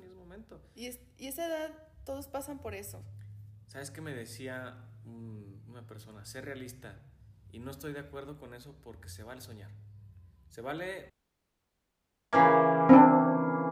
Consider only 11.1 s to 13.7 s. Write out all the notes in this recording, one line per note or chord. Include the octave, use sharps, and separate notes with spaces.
C#3 E3 A#3
C4 D4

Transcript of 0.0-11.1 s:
y es momento. Y, es, y esa edad todos pasan por eso. ¿Sabes qué me decía una persona? Ser realista. Y no estoy de acuerdo con eso porque se vale soñar. Se vale